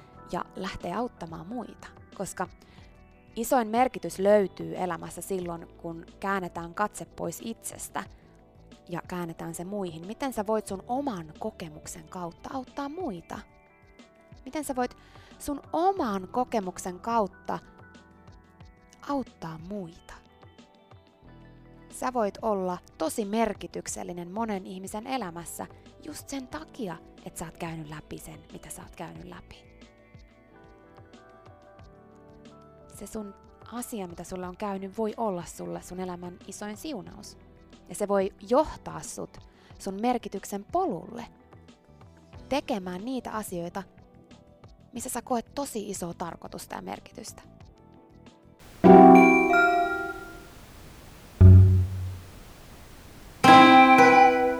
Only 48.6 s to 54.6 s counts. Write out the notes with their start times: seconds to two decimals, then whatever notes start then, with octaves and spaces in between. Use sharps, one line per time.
48.84 F#3 C4 E4 F#4 G4
49.15 D7
49.50 F5 F6
51.41 F#2
53.44 C4 E4 G5
53.98 B4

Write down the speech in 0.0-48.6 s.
ja lähtee auttamaan muita, koska isoin merkitys löytyy elämässä silloin, kun käännetään katse pois itsestä ja käännetään se muihin. Miten sä voit sun oman kokemuksen kautta auttaa muita? Miten sä voit sun oman kokemuksen kautta auttaa muita? Sä voit olla tosi merkityksellinen monen ihmisen elämässä just sen takia, että sä oot käynyt läpi sen, mitä sä oot käynyt läpi. Se sun asia, mitä sulle on käynyt, voi olla sulle sun elämän isoin siunaus. Ja se voi johtaa sut sun merkityksen polulle tekemään niitä asioita, missä sä koet tosi isoa tarkoitusta ja merkitystä.